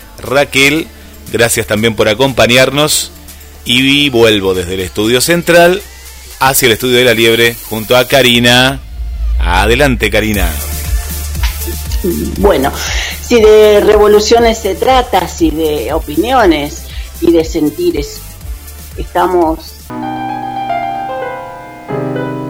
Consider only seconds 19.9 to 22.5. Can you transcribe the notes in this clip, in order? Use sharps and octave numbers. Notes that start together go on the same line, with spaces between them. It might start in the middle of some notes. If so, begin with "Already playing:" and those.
Already playing: B2 B3 D#4
G5
G5
G#5
G5
G5
F5
G5
G5
C5
B4
C3 D#3 G3 G#4
B4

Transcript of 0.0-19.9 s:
Raquel, gracias también por acompañarnos. Y vuelvo desde el estudio central hacia el estudio de la liebre junto a Karina. Adelante, Karina. Bueno, si de revoluciones se trata, si de opiniones y de sentires, estamos